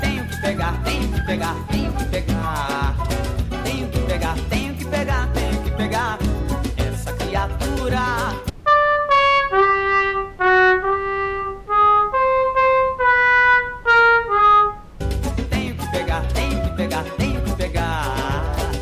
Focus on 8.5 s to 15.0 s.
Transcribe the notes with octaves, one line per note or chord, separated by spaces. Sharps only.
D5
C#5
G4
F#4
G4
G#4
C5
C5
B4
A#4
G#4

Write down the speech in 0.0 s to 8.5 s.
Pegar, tenho que pegar, tenho que pegar. Tenho que pegar, tenho que pegar, tenho que pegar essa criatura.